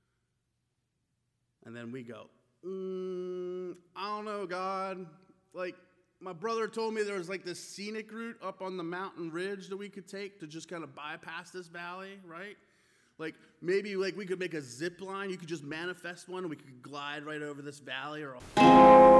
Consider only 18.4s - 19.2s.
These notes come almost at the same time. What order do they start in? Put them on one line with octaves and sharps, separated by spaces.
G#3 C4 F3 E4